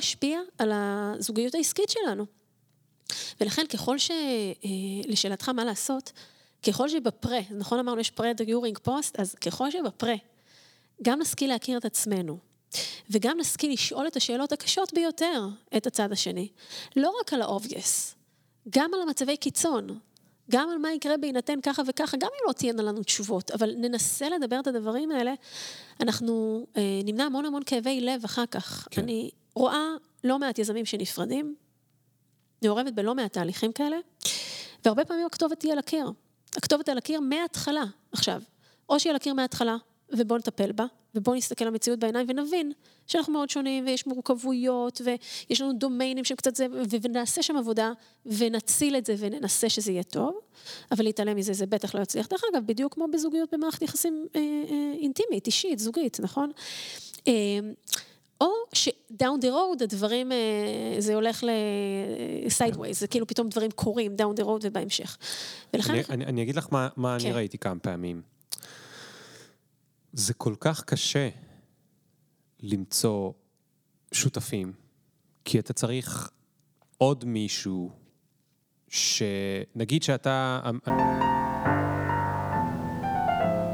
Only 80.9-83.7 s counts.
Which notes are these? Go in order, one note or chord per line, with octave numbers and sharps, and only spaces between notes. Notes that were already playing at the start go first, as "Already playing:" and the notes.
Already playing: D2 C3 F3 A#5
A5
A#5
G1 G2 D3
A#5
F1 E2 B2 A5
G5
F#5
F5
A#1 G#2 F3 E5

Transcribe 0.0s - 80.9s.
משפיע על הזוגיות העסקית שלנו. ולכן ככל ש... אה, לשאלתך מה לעשות, ככל שבפרה, נכון אמרנו יש פרה דיורינג פוסט, אז ככל שבפרה גם נשכיל להכיר את עצמנו, וגם נשכיל לשאול את השאלות הקשות ביותר את הצד השני. לא רק על ה-obvious, גם על המצבי קיצון, גם על מה יקרה בהינתן ככה וככה, גם אם לא תהיינה לנו תשובות, אבל ננסה לדבר את הדברים האלה, אנחנו אה, נמנע המון המון כאבי לב אחר כך. כן. אני רואה לא מעט יזמים שנפרדים, מעורבת בלא מעט תהליכים כאלה, והרבה פעמים הכתובת תהיה על הקיר. הכתובת על הקיר מההתחלה. עכשיו, או שהיא על הקיר מההתחלה, ובואו נטפל בה, ובואו נסתכל למציאות בעיניים ונבין שאנחנו מאוד שונים ויש מורכבויות ויש לנו דומיינים שהם קצת זה, ונעשה שם עבודה ונציל את זה וננסה שזה יהיה טוב, אבל להתעלם מזה זה בטח לא יצליח. דרך אגב, בדיוק כמו בזוגיות במערכת יחסים אה, אה, אינטימית, אישית, זוגית, נכון? אה, או ש down the road הדברים, אה, זה הולך ל sideways, זה כאילו פתאום דברים קורים down the road ובהמשך. ולכן... אני, אני, אני אגיד לך מה, מה כן. אני ראיתי כמה פעמים. זה כל כך קשה למצוא שותפים, כי אתה צריך עוד מישהו, שנגיד שאתה,